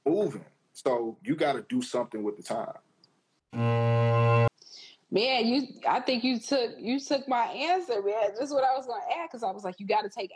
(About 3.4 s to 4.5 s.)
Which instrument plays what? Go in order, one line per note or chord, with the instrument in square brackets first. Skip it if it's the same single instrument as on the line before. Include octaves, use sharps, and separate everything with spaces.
[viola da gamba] A#2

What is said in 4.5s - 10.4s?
Man, you. I think you took you took my answer, man. This is what I was to add because I was like, you got to take